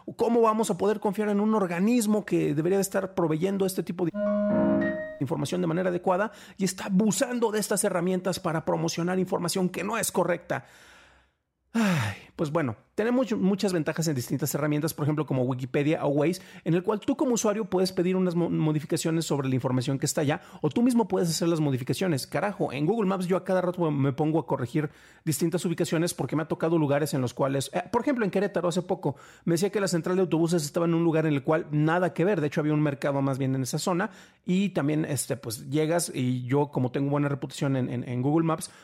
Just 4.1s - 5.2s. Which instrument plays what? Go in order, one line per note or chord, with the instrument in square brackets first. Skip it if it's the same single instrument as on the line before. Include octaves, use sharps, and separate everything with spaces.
[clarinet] G#3
[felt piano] C#6
A1 F#2 E3
D#5 A#6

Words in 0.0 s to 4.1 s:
¿cómo vamos a poder confiar en un organismo que debería estar proveyendo este tipo de